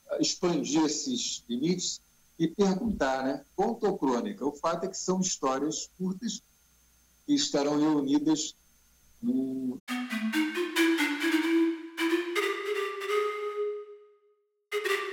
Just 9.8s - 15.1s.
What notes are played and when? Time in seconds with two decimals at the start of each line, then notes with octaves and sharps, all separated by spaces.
9.89 B3
10.11 A3
10.33 D#4
10.55 F4
10.76 E4
10.98 D4
11.21 E4
11.31 D#4
11.42 E4
11.99 E4
12.09 F4
12.36 G#4
12.42 G4
12.66 G#4
12.75 G4
13.01 G4
13.08 G#4
14.72 G#4
14.84 F#4
14.89 G4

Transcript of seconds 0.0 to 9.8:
expandir esses limites e perguntar, né? Conto ou crônica? O fato é que são histórias curtas que estarão reunidas no,